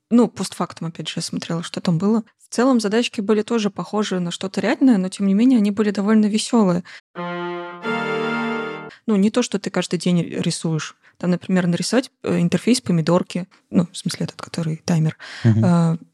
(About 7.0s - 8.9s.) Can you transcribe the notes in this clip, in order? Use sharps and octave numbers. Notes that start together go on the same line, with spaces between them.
F3
D#3 G3 A#3 A4 F5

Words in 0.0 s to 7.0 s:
Ну, постфактум, опять же, я смотрела, что там было. В целом задачки были тоже похожи на что-то реальное, но тем не менее они были довольно веселые.